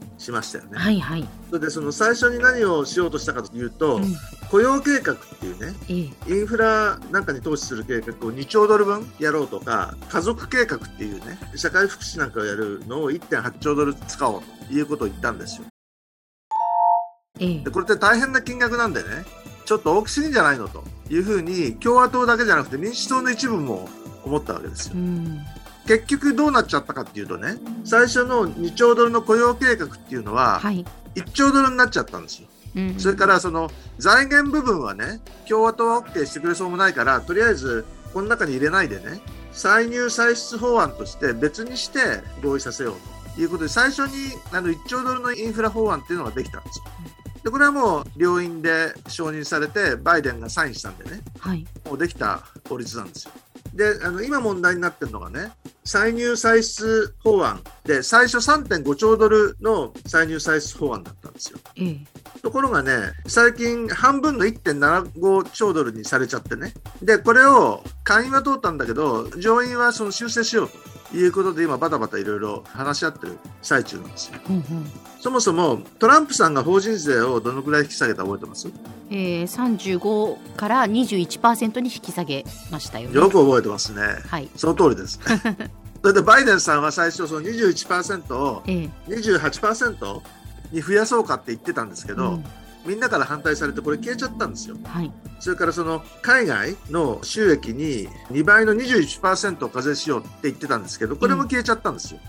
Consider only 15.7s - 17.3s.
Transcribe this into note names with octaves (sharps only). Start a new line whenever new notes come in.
F5 A5 A#5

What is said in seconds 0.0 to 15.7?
しましたよね。はいはい、それでその最初に何をしようとしたかというと、うん。雇用計画っていうね、ええ。インフラなんかに投資する計画を2兆ドル分やろうとか、家族計画っていうね、社会福祉なんかをやるのを1.8兆ドル使おうということを言ったんですよ。